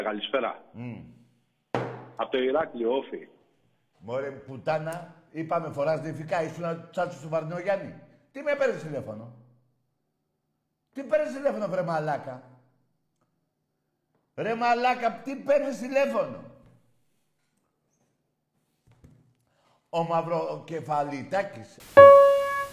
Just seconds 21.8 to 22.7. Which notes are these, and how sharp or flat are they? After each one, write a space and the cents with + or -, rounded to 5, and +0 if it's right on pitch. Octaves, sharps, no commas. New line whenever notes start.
C#5 +10